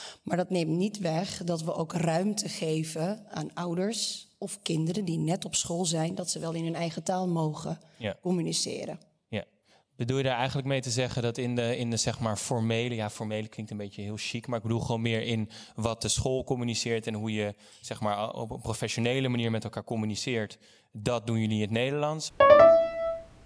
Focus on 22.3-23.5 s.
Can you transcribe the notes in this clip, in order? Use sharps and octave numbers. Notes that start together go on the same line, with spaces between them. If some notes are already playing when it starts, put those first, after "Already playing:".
C#5
D5
E5